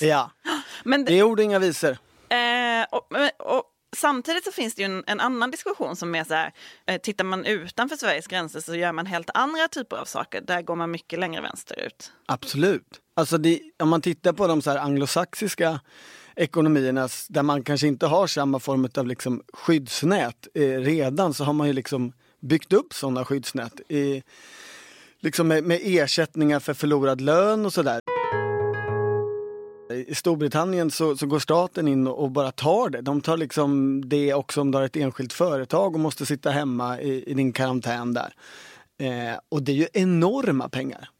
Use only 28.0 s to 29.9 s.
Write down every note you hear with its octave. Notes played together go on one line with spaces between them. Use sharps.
B4
A#4
A4
A2 G#4
A2
G#4
A2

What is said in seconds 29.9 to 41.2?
I Storbritannien så, så, går staten in och, bara tar det. De tar liksom det också om du har ett enskilt företag och måste sitta hemma i, i din karantän där. Eh, och det är ju enorma pengar.